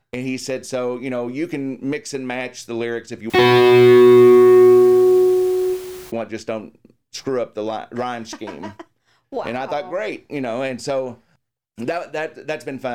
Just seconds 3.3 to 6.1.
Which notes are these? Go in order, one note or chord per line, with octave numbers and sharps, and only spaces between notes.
F#4 B4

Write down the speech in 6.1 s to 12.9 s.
want, just don't screw up the li- rhyme scheme. Wow. and I thought, great, you know, and so that that that's been fun.